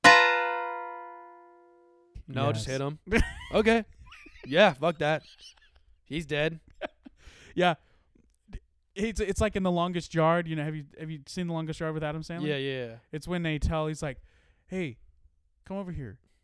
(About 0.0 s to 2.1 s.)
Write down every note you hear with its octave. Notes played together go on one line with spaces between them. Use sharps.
F4 B4 A5 A#5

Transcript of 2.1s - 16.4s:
"Fuck No, just hit him. okay. Yeah, fuck that. He's dead. "Yeah." It's it's like in the longest yard. You know, have you have you seen the longest yard with Adam Sandler? Yeah, yeah. It's when they tell he's like, "Hey, come over here."